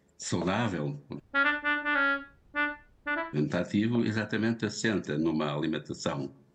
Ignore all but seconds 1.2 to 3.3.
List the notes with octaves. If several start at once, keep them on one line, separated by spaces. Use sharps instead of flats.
C#4
D4
D4
D4
C#4
D4
D4
E4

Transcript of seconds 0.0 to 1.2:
saudável,